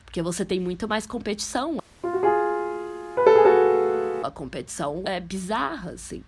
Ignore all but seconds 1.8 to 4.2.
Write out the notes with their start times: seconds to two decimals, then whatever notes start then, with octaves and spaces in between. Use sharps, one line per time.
2.04 F4
2.13 F#4
2.23 F4 G#4
3.17 B4
3.26 A4
3.35 G#4
3.45 F#4 A4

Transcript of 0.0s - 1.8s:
Porque você tem muito mais competição.